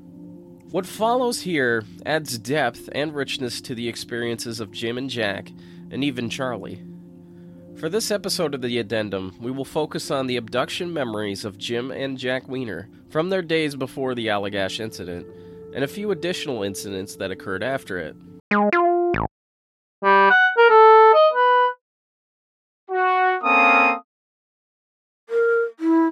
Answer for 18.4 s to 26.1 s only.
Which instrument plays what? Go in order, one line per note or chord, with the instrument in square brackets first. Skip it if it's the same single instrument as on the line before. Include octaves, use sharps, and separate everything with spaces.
[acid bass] G#3
F4
A1
[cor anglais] G3
F#5
A#4
A4
D#5
B4
[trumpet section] F#4
A#3 C4 C#4 A4 F5 D#6
[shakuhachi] A#4
E4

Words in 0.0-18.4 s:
What follows here adds depth and richness to the experiences of Jim and Jack, and even Charlie. For this episode of the Addendum, we will focus on the abduction memories of Jim and Jack Weiner from their days before the Allagash incident, and a few additional incidents that occurred after it,